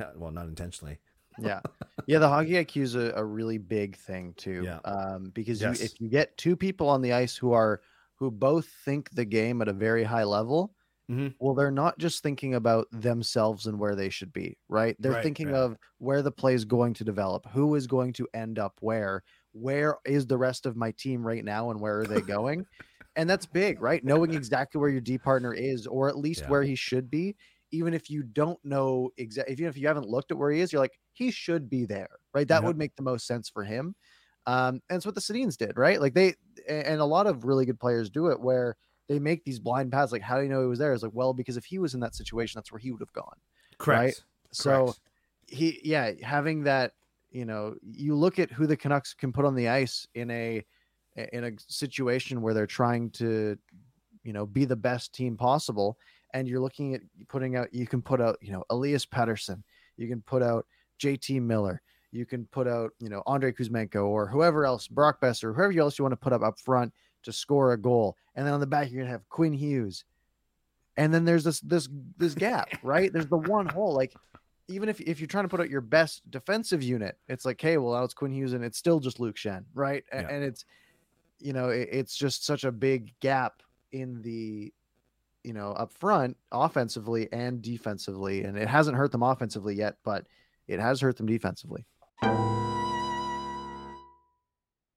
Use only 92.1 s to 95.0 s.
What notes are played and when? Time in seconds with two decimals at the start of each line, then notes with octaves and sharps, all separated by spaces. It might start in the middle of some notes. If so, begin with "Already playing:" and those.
92.22 C#2 A2 B3 A#4 G5 B5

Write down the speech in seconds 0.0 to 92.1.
Well, not intentionally yeah, yeah. The hockey IQ is a, a really big thing too. Yeah. Um, because yes. you, if you get two people on the ice who are who both think the game at a very high level, mm-hmm. well, they're not just thinking about themselves and where they should be, right? They're right, thinking right. of where the play is going to develop, who is going to end up where, where is the rest of my team right now, and where are they going? and that's big, right? Knowing exactly where your D partner is, or at least yeah. where he should be, even if you don't know exactly, even if you haven't looked at where he is, you're like, he should be there, right? That would make the most sense for him. Um, and it's what the Sedins did, right? Like they, and a lot of really good players do it where they make these blind paths. Like, how do you know he was there? It's like, well, because if he was in that situation, that's where he would have gone. Correct. Right. Correct. So he, yeah, having that, you know, you look at who the Canucks can put on the ice in a, in a situation where they're trying to, you know, be the best team possible and you're looking at putting out, you can put out, you know, Elias Pettersson, you can put out JT Miller, You can put out, you know, Andrei Kuzmenko or whoever else, Brock Boeser, whoever else you want to put up up front to score a goal. And then on the back, you're gonna have Quinn Hughes. And then there's this this this gap, right? There's the one hole. Like even if if you're trying to put out your best defensive unit, it's like, hey, well, now it's Quinn Hughes and it's still just Luke Schenn, right? And, Yeah. and it's you know, it, it's just such a big gap in the you know up front offensively and defensively and it hasn't hurt them offensively yet but it has hurt them defensively